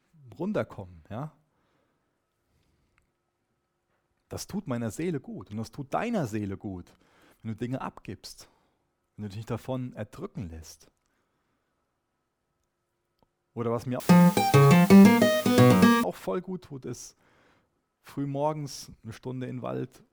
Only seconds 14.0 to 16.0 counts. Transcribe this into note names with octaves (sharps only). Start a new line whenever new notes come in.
F3
G5
C#3
F3
G3
A#3
D#5
B3
B2
F#2
A#3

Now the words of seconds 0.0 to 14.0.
runterkommen. Ja? Das tut meiner Seele gut und das tut deiner Seele gut, wenn du Dinge abgibst, wenn du dich davon erdrücken lässt. Oder was mir